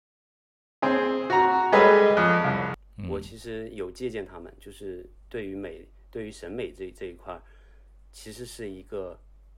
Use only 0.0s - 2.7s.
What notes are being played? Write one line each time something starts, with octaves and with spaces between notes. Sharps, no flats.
C4 G#4
F#4 A#5
G3 G#3 G#4 A4 B4 D#5
F2
C2